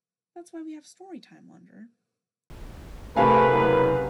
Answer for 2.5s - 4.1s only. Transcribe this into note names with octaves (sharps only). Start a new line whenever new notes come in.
C3 A3 A#4 B4 F5 G#5
F#1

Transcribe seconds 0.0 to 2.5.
That's why we have Storytime Wanderer.